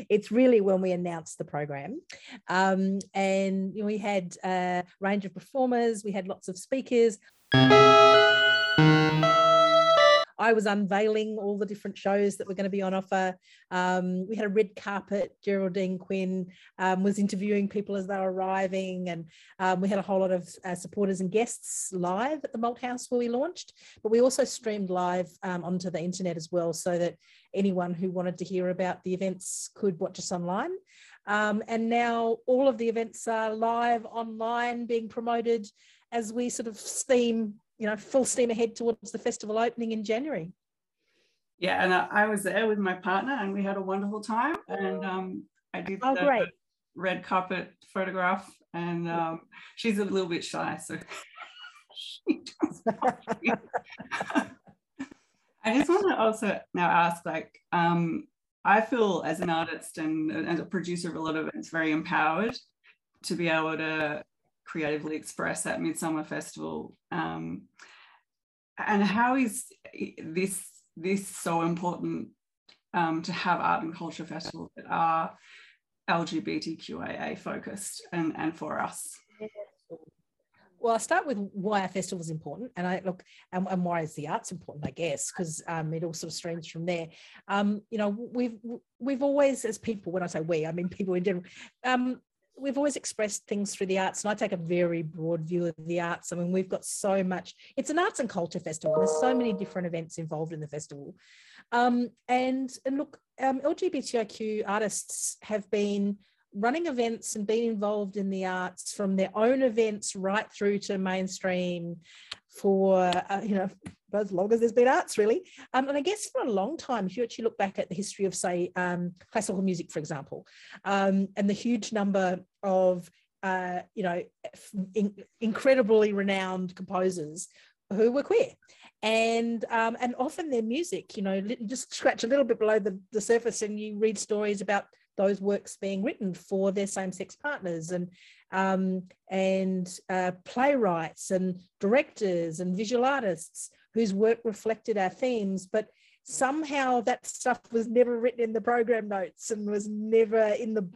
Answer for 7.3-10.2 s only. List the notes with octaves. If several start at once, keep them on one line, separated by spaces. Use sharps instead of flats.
C3 G#6
G#4 E5
F#6
D#3
E5
D5 B6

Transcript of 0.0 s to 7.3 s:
It's really when we announced the program. Um, and you know, we had a range of performers, we had lots of speakers.